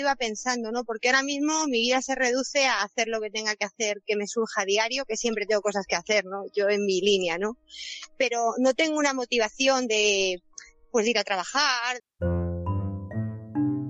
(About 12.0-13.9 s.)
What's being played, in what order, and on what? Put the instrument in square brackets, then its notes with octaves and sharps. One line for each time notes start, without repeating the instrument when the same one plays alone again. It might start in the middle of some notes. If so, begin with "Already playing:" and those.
[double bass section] F2 [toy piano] C5
[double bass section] G2 [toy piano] B5
[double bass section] A2 [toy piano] E5
[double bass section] C3 [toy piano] D4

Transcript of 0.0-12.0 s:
iba pensando, ¿no? Porque ahora mismo mi vida se reduce a hacer lo que tenga que hacer, que me surja a diario, que siempre tengo cosas que hacer, ¿no? Yo en mi línea, ¿no? Pero no tengo una motivación de, pues, de ir a trabajar,